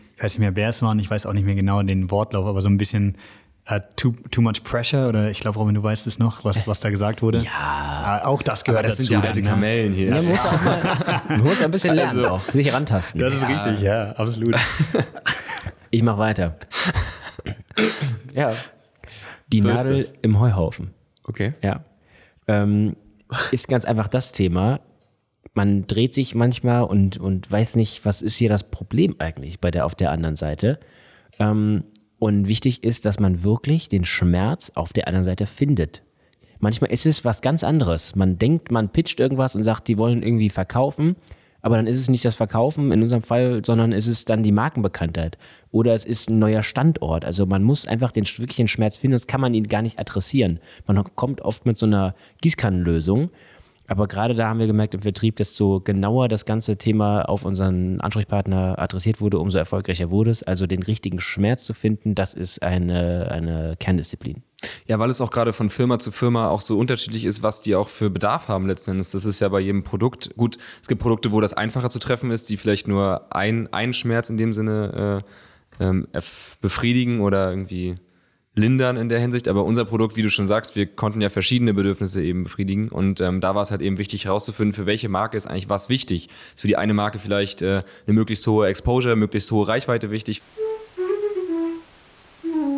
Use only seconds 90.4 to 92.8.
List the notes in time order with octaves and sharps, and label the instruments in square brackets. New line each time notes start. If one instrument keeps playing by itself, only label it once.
[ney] A4
F#4
G#4
G#4
F#4
E4
E4
D#4
C#4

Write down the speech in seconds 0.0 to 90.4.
ich weiß nicht mehr, wer es war, und ich weiß auch nicht mehr genau den Wortlauf, aber so ein bisschen äh, too, too much pressure oder ich glaube, Robin, du weißt es noch, was, was da gesagt wurde. Ja. Äh, auch das gehört aber das dazu. sind ja alte ne? Kamellen hier. Ja, man muss auch mal, man muss ein bisschen lernen Also- auch, sich rantasten. Das ist richtig, ja, absolut. Ich mach weiter. ja. Die So Nadel im Heuhaufen. Okay. Ja. Ähm, ist ganz einfach das Thema. Man dreht sich manchmal und, und weiß nicht, was ist hier das Problem eigentlich bei der auf der anderen Seite. Ähm, und wichtig ist, dass man wirklich den Schmerz auf der anderen Seite findet. Manchmal ist es was ganz anderes. Man denkt, man pitcht irgendwas und sagt, die wollen irgendwie verkaufen, aber dann ist es nicht das Verkaufen in unserem Fall, sondern ist es dann die Markenbekanntheit. Oder es ist ein neuer Standort. Also man muss einfach den wirklichen Schmerz finden, das kann man ihn gar nicht adressieren. Man kommt oft mit so einer Gießkannenlösung. Aber gerade da haben wir gemerkt im Vertrieb, desto genauer das ganze Thema auf unseren Ansprechpartner adressiert wurde, umso erfolgreicher wurde es. Also den richtigen Schmerz zu finden, das ist eine, eine Kerndisziplin. Ja, weil es auch gerade von Firma zu Firma auch so unterschiedlich ist, was die auch für Bedarf haben letzten Endes. Das ist ja bei jedem Produkt. Gut, es gibt Produkte, wo das einfacher zu treffen ist, die vielleicht nur ein, einen Schmerz in dem Sinne äh, ähm, befriedigen oder irgendwie lindern in der Hinsicht. Aber unser Produkt, wie du schon sagst, wir konnten ja verschiedene Bedürfnisse eben befriedigen. Und ähm, da war es halt eben wichtig herauszufinden, für welche Marke ist eigentlich was wichtig. Ist für die eine Marke vielleicht äh, eine möglichst hohe Exposure, möglichst hohe Reichweite wichtig.